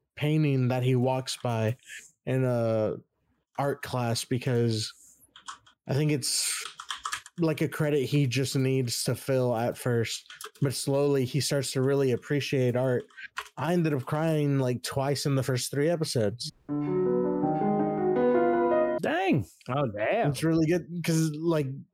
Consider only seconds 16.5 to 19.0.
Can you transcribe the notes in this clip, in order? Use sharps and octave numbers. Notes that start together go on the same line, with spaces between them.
D3
F#3
B3
D4
D#3
G#3
D#4
F#4
B3
F4
B4
D#5